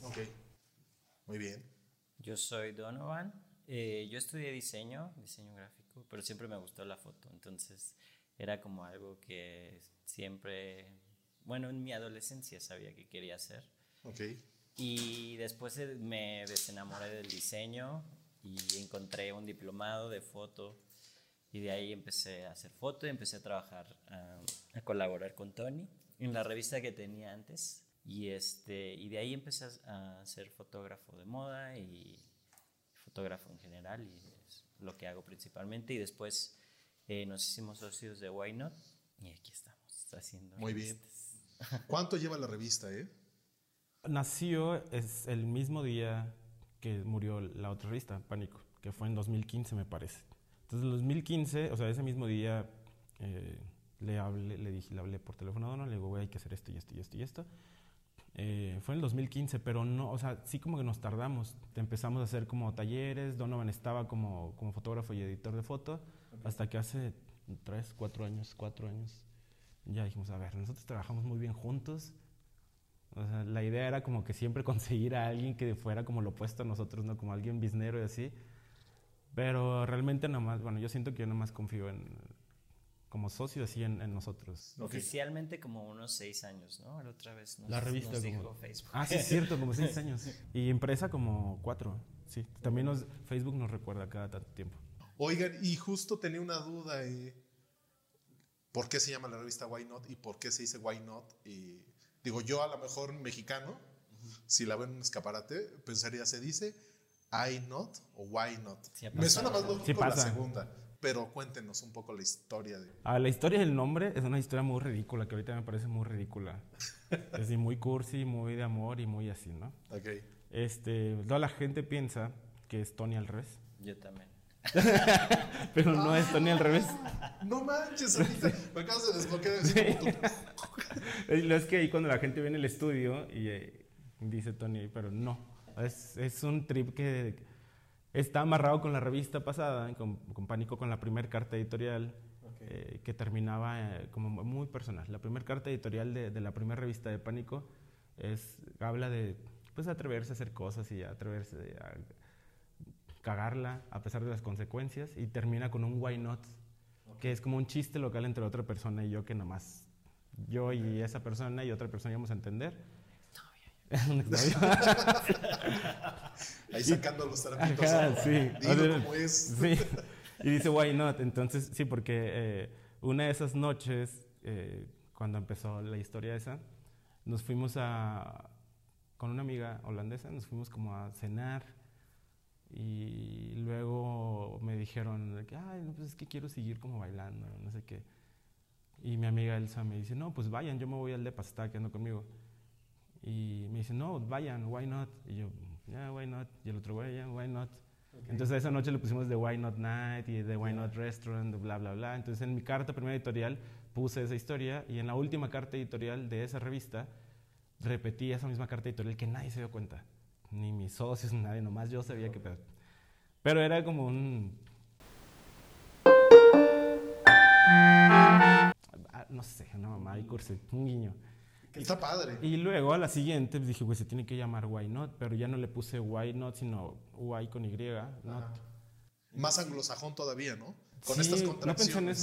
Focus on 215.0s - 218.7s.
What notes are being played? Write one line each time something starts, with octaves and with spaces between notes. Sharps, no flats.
C5
A#4
D4
G5 A6
F3
A3 G4 G#5
A4 A#4 F#5 A5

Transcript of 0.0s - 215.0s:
Ok, muy bien. Yo soy Donovan. Eh, yo estudié diseño, diseño gráfico, pero siempre me gustó la foto. Entonces era como algo que siempre, bueno, en mi adolescencia sabía que quería hacer. Ok. Y después eh, me desenamoré del diseño y encontré un diplomado de foto y de ahí empecé a hacer foto y empecé a trabajar, a colaborar con Tony en la revista que tenía antes. Y, este, y de ahí empecé a ser fotógrafo de moda y fotógrafo en general, y es lo que hago principalmente. Y después eh, nos hicimos socios de Why Not y aquí estamos haciendo. Muy bien. ¿Cuánto lleva la revista, eh? Nació es el mismo día que murió la otra revista, Pánico, que fue en 2015, me parece. Entonces, en 2015, o sea, ese mismo día eh, le, hablé, le, dije, le hablé por teléfono a Dono, le digo, güey, hay que hacer esto y esto y esto y esto. Eh, fue en el 2015, pero no, o sea, sí como que nos tardamos. Empezamos a hacer como talleres, Donovan estaba como, como fotógrafo y editor de foto, hasta que hace tres, cuatro años, cuatro años, ya dijimos, a ver, nosotros trabajamos muy bien juntos. O sea, la idea era como que siempre conseguir a alguien que fuera como lo opuesto a nosotros, ¿no? Como alguien biznero y así. Pero realmente nada más, bueno, yo siento que yo nada más confío en, como socio así en, nosotros. Oficialmente como unos seis años, ¿no? La otra vez nos, La revista nos como, dijo Facebook. Ah, sí, es cierto, como seis años. Y empresa como cuatro, sí. También nos, Facebook nos recuerda cada tanto tiempo. Oigan, y justo tenía una duda, eh, ¿por qué se llama la revista Why Not y por qué se dice Why Not? Y digo, yo a lo mejor mexicano, si la ven en un escaparate, pensaría, se dice I not o why not. Me suena más lógico Sí la segunda, pero cuéntenos un poco la historia de. Ah, la historia del nombre es una historia muy ridícula, que ahorita me parece muy ridícula. es decir, muy cursi, muy de amor y muy así, ¿no? Ok. Este, toda la gente piensa que es Tony al revés, Yo también. pero no es Tony al revés. No manches, ahorita me acabas de desbloquear. Lo es que ahí cuando la gente viene al estudio y eh, dice Tony, pero no. Es, es un trip que está amarrado con la revista pasada, con, con Pánico, con la primera carta editorial, eh, que terminaba eh, como muy personal. La primera carta editorial de, de la primera revista de Pánico es, habla de pues, atreverse a hacer cosas y atreverse a cagarla a pesar de las consecuencias y termina con un why not, que es como un chiste local entre otra persona y yo que nomás yo y esa persona y otra persona íbamos a entender. Ahí sacando los trapitos. Ajá, sí. Dilo O sea, como es. sí. Y dice, why not? Entonces, sí, porque eh, una de esas noches, eh, cuando empezó la historia esa, nos fuimos a, con una amiga holandesa, nos fuimos como a cenar y luego me dijeron, que, ay, no, pues es que quiero seguir como bailando, no sé qué. Y mi amiga Elsa me dice, no, pues vayan, yo me voy al está quedando conmigo. Y me dice, no, vayan, why not? Y yo, yeah, why not? Y el otro, güey, yeah, why not? Entonces esa noche le pusimos The Why Not Night y The Why Not Restaurant, bla, bla, bla. Entonces en mi carta primera editorial puse esa historia y en la última carta editorial de esa revista repetí esa misma carta editorial que nadie se dio cuenta. Ni mis socios, ni nadie, nomás yo sabía que... Pero era como un,